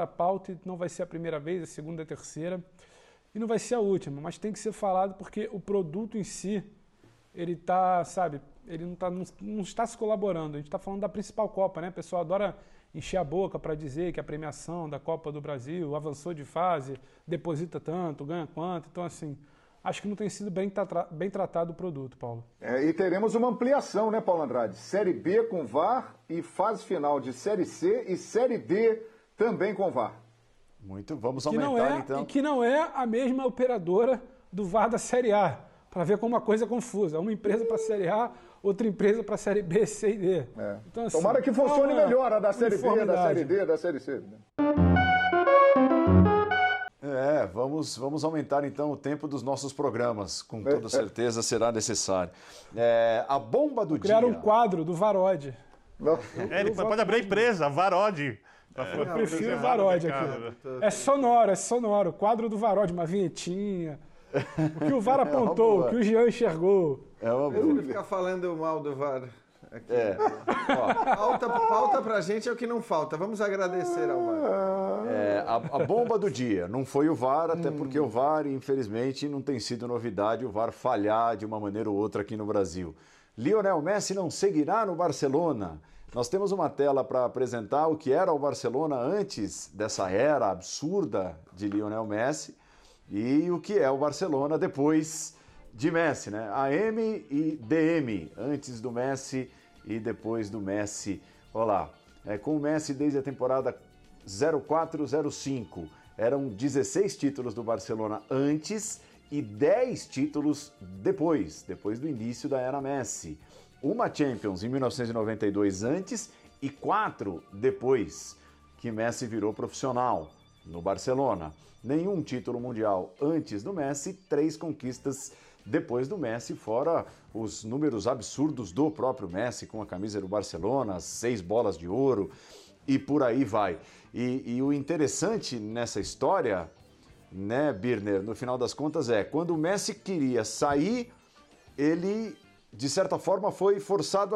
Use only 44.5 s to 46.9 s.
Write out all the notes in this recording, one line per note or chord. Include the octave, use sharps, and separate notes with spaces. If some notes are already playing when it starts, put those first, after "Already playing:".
D4
F2
F#5
F4
C#5
C4
E4
F#2
G#4
F#5